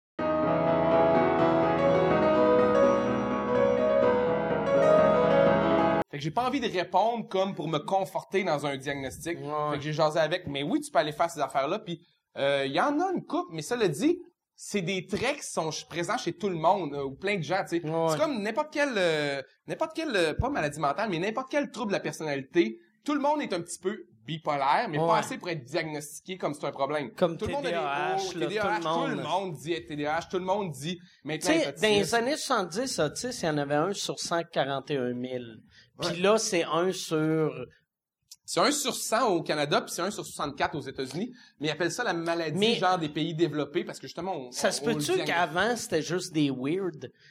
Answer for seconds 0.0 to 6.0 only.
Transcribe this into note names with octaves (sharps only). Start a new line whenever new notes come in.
E2 D#4
C#3 E3
E2 E4
E4
C#3 E3
G#4
E2 F#4
C#3 E3 E4
E2 G#4
C#5
C#3 E3
F#4
C#2 D#4
D#4
B2 B4
B4
C#2 D#5
C#5
B2
C#2
B2
B4
C#2 C#5
B2 D#5
C#5
C#2 B4
C#3 E3
C#2 A#4
C#5
C#3 E3
D#5
C#2 C#5
B4
C#3 E3
C#4
C#2
E4
C#3 E3
G#4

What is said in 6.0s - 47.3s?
Fait que j'ai pas envie de répondre comme pour me conforter dans un diagnostic. Ouais. Fait que j'ai jasé avec. Mais oui, tu peux aller faire ces affaires-là. Puis euh, il y en a une coupe, mais ça le dit, c'est des traits qui sont présents chez tout le monde euh, ou plein de gens. Tu sais, Ouais. c'est comme n'importe quelle, euh, n'importe quelle, euh, pas maladie mentale, mais n'importe quel trouble de la personnalité. Tout le monde est un petit peu bipolaire, mais Ouais. pas assez pour être diagnostiqué comme c'est un problème. Comme tout le monde a des TDAH, hauts, là, TDAH, tout le monde. dit être TDAH, tout le monde dit Tu maintenant sais, dans les autiste. années 70, autiste, il y en avait un sur 141 000. Puis là, c'est un sur... C'est un sur 100 au Canada, puis c'est un sur 64 aux États-Unis. Mais ils appellent ça la maladie Mais- genre des pays développés parce que justement, on, Ça se on- peut-tu qu'avant, c'était juste des weird? Tu